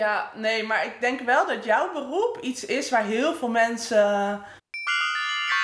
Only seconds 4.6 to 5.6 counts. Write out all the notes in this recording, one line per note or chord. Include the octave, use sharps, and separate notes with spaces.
D7
D6 F6 F#6 C7 F7 F#7
D#6
A6
F#7
C#6 G6 A6 B6 C#7 D7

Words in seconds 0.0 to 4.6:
ja, nee, maar ik denk wel dat jouw beroep iets is waar heel veel mensen